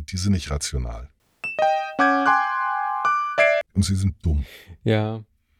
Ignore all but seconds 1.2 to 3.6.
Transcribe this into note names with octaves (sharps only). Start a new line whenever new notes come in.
E7
D#5 G5
C#4 F#5 D6 G6 G#6
G5 G#5 C6 D6 F#6
D6 F#6
D5 E5 G#6 C7 D7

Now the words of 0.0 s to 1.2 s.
Die sind nicht rational.